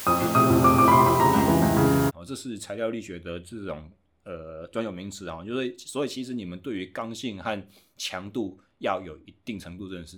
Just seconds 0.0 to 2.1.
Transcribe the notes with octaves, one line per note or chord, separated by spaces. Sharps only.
F2 D#6
F1
C3 D#6
F1
F2 D6
F1 D6
B5
C3 C6
F1 B5
C#3 A#5
C#2
E3
C#2
C#3